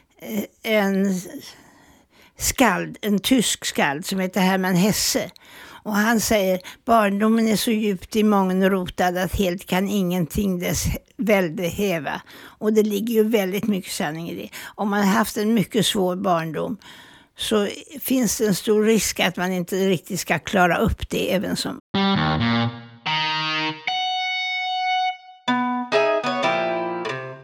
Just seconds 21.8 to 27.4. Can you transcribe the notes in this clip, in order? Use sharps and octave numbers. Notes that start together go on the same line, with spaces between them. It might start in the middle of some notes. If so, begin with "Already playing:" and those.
G3
D#2
A#2
D#3
F#5
B3
D#4 G#4 E5 G#5
B3 C#5
A#2 F3 E4 G4
A2 C3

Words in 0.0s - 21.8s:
eh, en skald, en tysk skald som heter Hermann Hesse. Och han säger, barndomen är så djupt i mången rotad att helt kan ingenting dess välde häva. Och det ligger ju väldigt mycket sanning i det. Om man har haft en mycket svår barndom så finns det en stor risk att man inte riktigt ska klara upp det även som